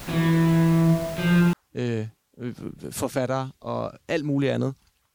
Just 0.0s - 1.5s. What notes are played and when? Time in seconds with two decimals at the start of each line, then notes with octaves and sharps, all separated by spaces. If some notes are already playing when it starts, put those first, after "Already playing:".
0.09 E3
1.18 F3